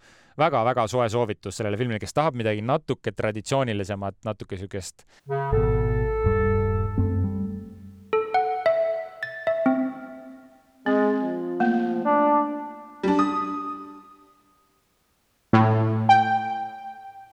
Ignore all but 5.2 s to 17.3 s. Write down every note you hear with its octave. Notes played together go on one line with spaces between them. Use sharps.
C#3
G#1 B2 A4
D#1 G2 G3
F#2 A3 C4
G3
A4
F#5
E5
A6
E5
C4
G#3 C4
F3
A3 A#3
D4
G3 D4
D#6
A2
G5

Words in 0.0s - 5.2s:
väga-väga soe soovitus sellele filmile, kes tahab midagi natuke traditsioonilisemat, natuke niisugust